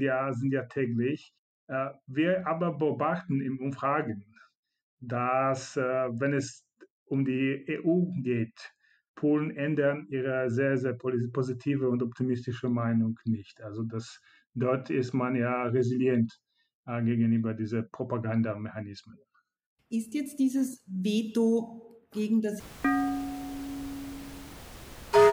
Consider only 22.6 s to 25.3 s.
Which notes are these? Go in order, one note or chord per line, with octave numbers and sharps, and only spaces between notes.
C#4
G#4 E5 A#5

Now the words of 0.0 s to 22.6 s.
ja sind ja täglich. Äh, wir aber beobachten in Umfragen, dass äh, wenn es um die EU geht, Polen ändern ihre sehr, sehr positive und optimistische Meinung nicht. Also das, dort ist man ja resilient äh, gegenüber diesen Propagandamechanismen. Ist jetzt dieses Veto gegen das